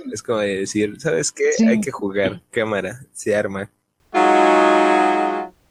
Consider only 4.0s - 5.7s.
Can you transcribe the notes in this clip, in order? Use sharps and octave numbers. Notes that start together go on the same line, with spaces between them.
F#3 G#3 D#4 F4 F#4 G#4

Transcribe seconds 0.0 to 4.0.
Es como decir, ¿sabes qué? Hay que jugar, cámara, se arma,